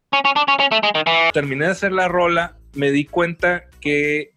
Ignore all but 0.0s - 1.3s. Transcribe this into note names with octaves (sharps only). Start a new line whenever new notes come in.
C#4
C#4
D4
C#4
C#4
A3
G#3
D#3
E3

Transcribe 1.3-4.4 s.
terminé de hacer la rola, me di cuenta que